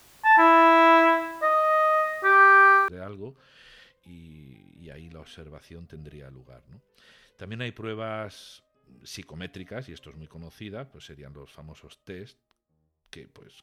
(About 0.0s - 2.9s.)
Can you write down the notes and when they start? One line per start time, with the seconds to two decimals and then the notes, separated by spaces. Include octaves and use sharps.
0.25 A5
0.38 E4
1.42 D#5
2.24 G4